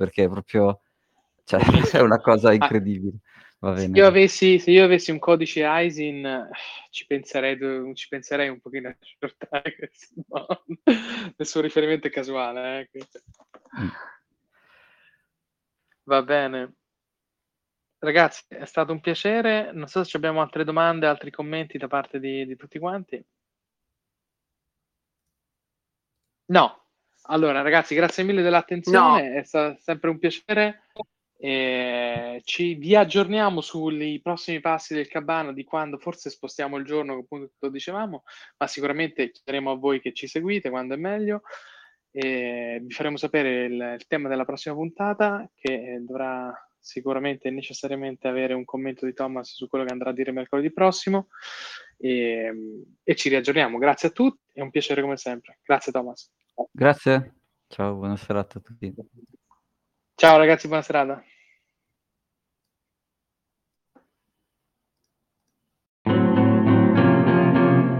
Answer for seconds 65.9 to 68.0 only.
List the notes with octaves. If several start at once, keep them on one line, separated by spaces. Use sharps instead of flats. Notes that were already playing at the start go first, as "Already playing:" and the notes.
A2 F#3 C4
A2 F#3 C4
A2 F#3 C4
C3 F3 A#3 C#4
C3 F3 A#3 C#4
C3 F3 A#3 C#4